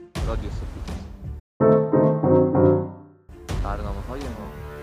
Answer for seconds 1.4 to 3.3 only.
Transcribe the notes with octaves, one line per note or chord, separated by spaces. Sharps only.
D#3 A3 D#4 A4 C5
D#3 A3 D#4 A4 C5
G2 D#3 F#3 C4 D#4
G2 D#3 F#3 C4 D#4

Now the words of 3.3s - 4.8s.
برنامه های ما